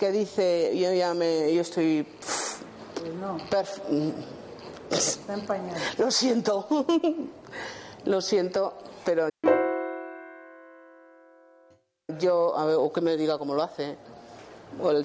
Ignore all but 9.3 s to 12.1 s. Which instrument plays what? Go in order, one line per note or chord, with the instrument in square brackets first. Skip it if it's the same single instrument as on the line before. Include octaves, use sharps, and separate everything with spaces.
[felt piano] E4 F#4 C5